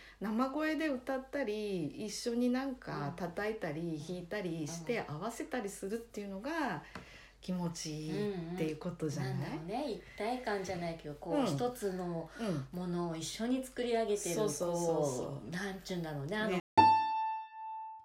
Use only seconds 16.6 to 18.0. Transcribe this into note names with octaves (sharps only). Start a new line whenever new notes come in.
A5